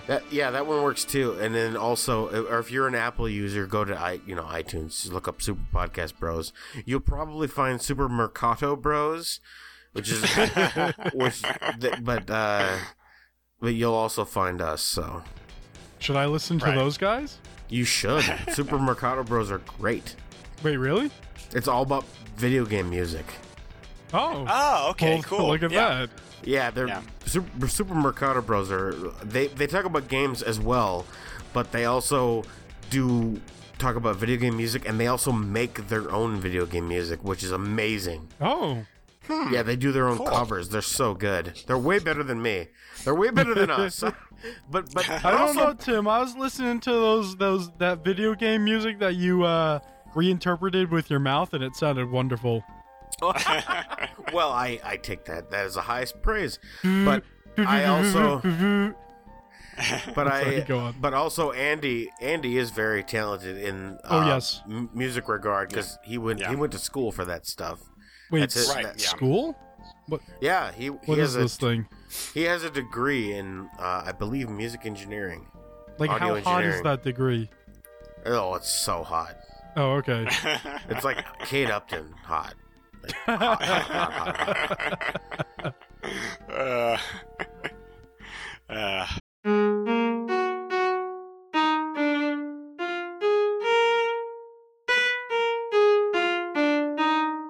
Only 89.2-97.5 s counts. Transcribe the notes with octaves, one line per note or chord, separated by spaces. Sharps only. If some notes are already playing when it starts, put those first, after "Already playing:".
G#3
A#3
F#4
F#4
D#4
D4
F4
G#4
A#4
B4
A#4
G#4
F4
D4
D#4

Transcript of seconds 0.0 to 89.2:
That yeah, that one works too. And then also, or if you're an Apple user, go to i you know iTunes, look up Super Podcast Bros. You'll probably find Super Marcato Bros, which is which, th- but uh, but you'll also find us. So Should I listen to Right. those guys? you should. Super Marcato Bros are great. Wait, really? It's all about video game music. Oh. Oh, okay, Well, cool. Look at yeah. that. Yeah, they're Yeah. Super, Super Marcato Bros are they they talk about games as well, but they also do talk about video game music and they also make their own video game music, which is amazing. Oh. Yeah, they do their own covers. They're so good. They're way better than me. They're way better than us. but but I don't know, Tim. I was listening to those those that video game music that you uh reinterpreted with your mouth, and it sounded wonderful. well, I I take that that is the highest praise. But I also but I go on. but also Andy Andy is very talented in uh, Oh, yes. m- music regard because he went Yeah. he went to school for that stuff. Wait, That's it. Right, That- yeah. school? What Yeah, he he what has is a this thing? he has a degree in uh, I believe music engineering. Like how hot is that degree? Oh, it's so hot. Oh, okay. It's like Kate Upton hot. Uh,